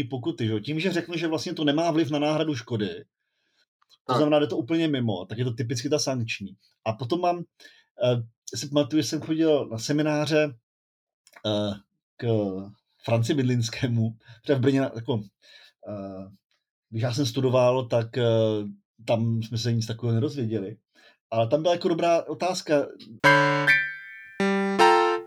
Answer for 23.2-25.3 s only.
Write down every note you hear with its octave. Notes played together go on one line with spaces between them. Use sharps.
D3 C#5 B5 G6 C7
G6 A6 B6 C#7 D7
G3
F4 A4 G5 A#5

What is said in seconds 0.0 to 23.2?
pokuty. Že? Tím, že řeknu, že vlastně to nemá vliv na náhradu škody, to znamená, že to úplně mimo, tak je to typicky ta sankční. A potom mám, uh, si pamatuju, že jsem chodil na semináře uh, k Franci Bydlinskému, protože v Brně, jako, uh, když já jsem studoval, tak uh, tam jsme se nic takového nerozvěděli. Ale tam byla jako dobrá otázka,